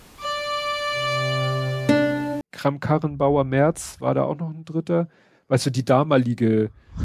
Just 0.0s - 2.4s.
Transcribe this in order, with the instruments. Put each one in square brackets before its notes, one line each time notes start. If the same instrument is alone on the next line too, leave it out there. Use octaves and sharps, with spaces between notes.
[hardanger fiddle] D5 D6
[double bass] C3
[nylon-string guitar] D4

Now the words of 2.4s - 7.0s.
Kram Karrenbauer Merz, war da auch noch ein dritter? Weißt du, die damalige